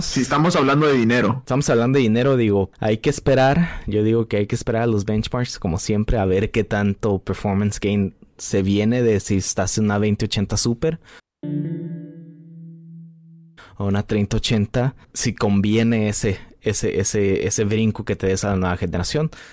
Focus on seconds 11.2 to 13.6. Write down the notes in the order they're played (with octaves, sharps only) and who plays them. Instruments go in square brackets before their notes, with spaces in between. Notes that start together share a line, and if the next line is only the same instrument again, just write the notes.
[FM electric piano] D3 F3 D4
E3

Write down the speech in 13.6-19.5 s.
o una 3080, si conviene ese, ese, ese, ese brinco que te des a la nueva generación.